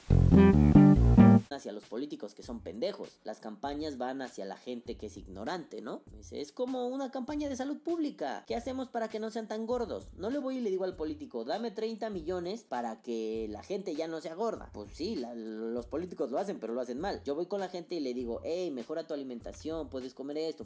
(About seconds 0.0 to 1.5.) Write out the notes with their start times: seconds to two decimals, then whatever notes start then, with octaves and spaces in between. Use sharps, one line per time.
0.10 F1
0.32 F2 D3 G3
0.53 D2
0.75 D3 G3 D4
0.96 A#1
1.17 A2 G3 A#3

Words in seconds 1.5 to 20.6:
hacia los políticos que son pendejos. Las campañas van hacia la gente que es ignorante, ¿no? Me dice, es como una campaña de salud pública. ¿Qué hacemos para que no sean tan gordos? No le voy y le digo al político, dame 30 millones para que la gente ya no sea gorda. Pues sí, los políticos lo hacen, pero lo hacen mal. Yo voy con la gente y le digo, hey, mejora tu alimentación, puedes comer esto,